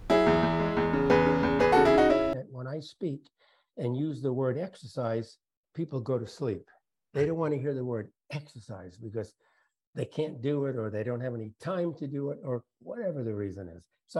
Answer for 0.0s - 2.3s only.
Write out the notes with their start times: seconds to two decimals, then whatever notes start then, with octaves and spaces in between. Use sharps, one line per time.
0.10 F#3 E4 G#4
0.27 E2
0.43 E2
0.59 G#3
0.77 E2
0.93 C#3
1.10 E2 G#4 B4
1.26 C#3
1.43 E2
1.59 E2 G#4 B4
1.72 F#4 A4
1.77 C#3
1.85 E4 G#4
1.93 C#3 D#4 F#4
2.10 C#4 E4